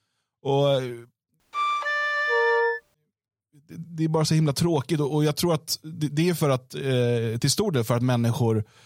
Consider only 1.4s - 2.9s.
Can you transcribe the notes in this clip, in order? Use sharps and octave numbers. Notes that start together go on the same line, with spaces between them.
D6
D5 A6
A#4